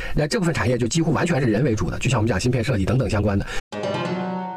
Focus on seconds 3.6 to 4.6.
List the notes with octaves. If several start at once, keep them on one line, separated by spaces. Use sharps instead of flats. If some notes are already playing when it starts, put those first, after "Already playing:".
G#2
G3
F3
F#3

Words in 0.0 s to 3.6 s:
那这部分产业就几乎完全是人为主的，就像我们讲芯片设计等等相关的。